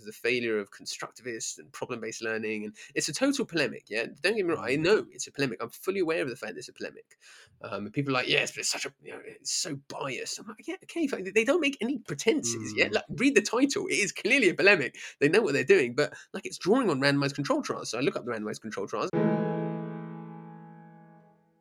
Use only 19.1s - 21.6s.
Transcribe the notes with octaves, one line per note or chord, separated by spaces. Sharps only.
E3 G#3 A3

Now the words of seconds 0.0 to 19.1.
The failure of constructivist and problem-based learning, and it's a total polemic. Yeah, don't get me wrong. I know it's a polemic. I'm fully aware of the fact that it's a polemic. Um, people are like, yes, but it's such a, you know, it's so biased. I'm like, yeah, okay. They don't make any pretenses. Yeah, Mm. like read the title. It is clearly a polemic. They know what they're doing, but like it's drawing on randomized control trials. So I look up the randomized control trials.